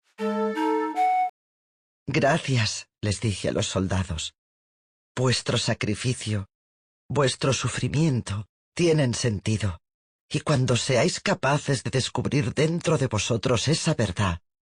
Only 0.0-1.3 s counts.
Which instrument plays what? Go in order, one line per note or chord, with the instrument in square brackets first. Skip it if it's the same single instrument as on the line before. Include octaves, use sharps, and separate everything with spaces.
[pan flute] G#3 [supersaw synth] A4
[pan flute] D#4
F#5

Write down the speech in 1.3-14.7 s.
Gracias, les dije a los soldados. Vuestro sacrificio, vuestro sufrimiento tienen sentido, y cuando seáis capaces de descubrir dentro de vosotros esa verdad,